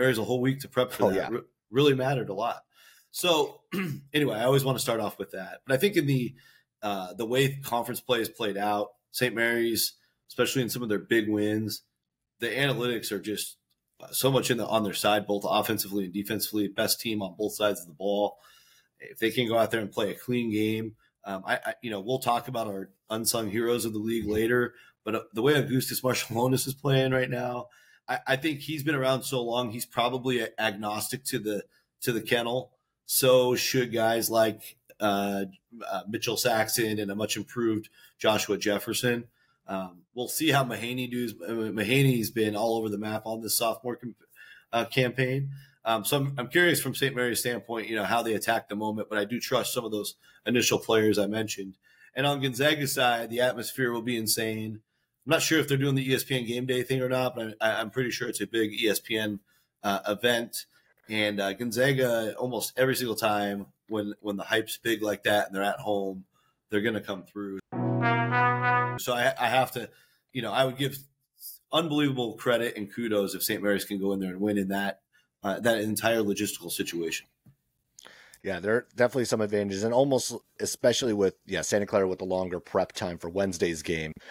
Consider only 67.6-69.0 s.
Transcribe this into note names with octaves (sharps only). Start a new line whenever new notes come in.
B2 F#3 C#4 E4
A#3
B3
B3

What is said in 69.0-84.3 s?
So I, I have to, you know, I would give unbelievable credit and kudos if St. Mary's can go in there and win in that uh, that entire logistical situation. Yeah, there are definitely some advantages, and almost especially with yeah Santa Clara with the longer prep time for Wednesday's game.